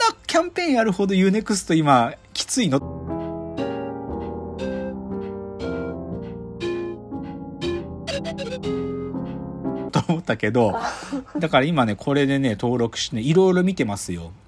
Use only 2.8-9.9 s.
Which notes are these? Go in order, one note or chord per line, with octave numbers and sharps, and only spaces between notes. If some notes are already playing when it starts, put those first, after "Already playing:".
Already playing: F1 E2 C3 E3
E3 G#3 E4 G#4
A#2 G#3 C#4 G4 A#4 C#5
E1 E2 E3 G3 A#3
C2 C3 E3 G3 C5
G2 G3 A#3
E2 C3 F3 C4 E4 A#4
A#1 A#2 G3 A#3
A#2 G#3 C4 F4
G1 F2 E3 A#3 C#4
F1 E2 E3 G3 C#4 F4
E5
G1 G2 E3 G3 C#5
E5
C#5
A#4
C5
F1 F2 C3 G#4
C#2 C#3 F3 C4
C3 G3 C#4 E4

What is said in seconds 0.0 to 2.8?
キャンペーンやるほど UNEXT 今きついの？